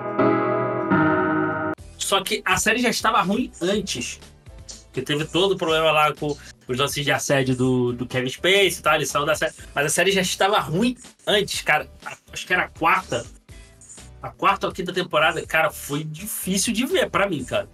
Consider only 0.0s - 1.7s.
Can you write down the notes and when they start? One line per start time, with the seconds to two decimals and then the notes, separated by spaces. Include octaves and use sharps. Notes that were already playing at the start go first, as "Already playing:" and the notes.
Already playing: B2 G#3 E4 G#4
0.18 B2 G#3 C#4 E4 G#4
0.90 G#1 F#2 D#3 F#3